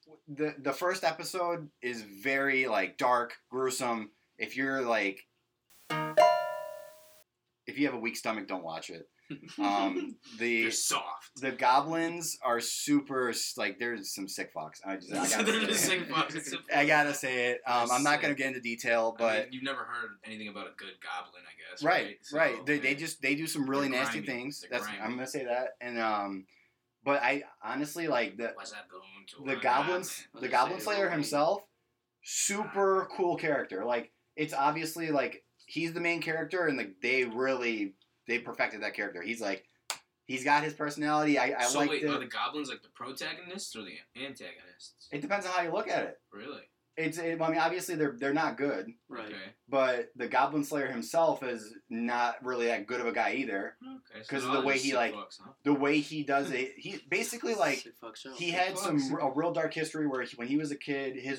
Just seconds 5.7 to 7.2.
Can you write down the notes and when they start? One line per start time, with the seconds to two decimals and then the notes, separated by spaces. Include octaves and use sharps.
5.90 D#3 A#3 D#4
6.17 D5 D#5 F5 B5